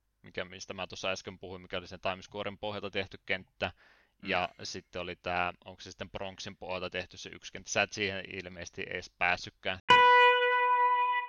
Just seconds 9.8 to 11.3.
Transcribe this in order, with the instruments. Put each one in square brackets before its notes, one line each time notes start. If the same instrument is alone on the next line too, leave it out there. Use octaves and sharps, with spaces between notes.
[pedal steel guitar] B4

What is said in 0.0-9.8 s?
mikä, mistä mä tuossa äsken puhuin, mikä oli sen Timescoren pohjalta tehty kenttä, ja mm. sitten oli tämä, onko se sitten Bronxin pohjalta tehty se yksi kenttä. Sä et siihen ilmeisesti edes päässytkään.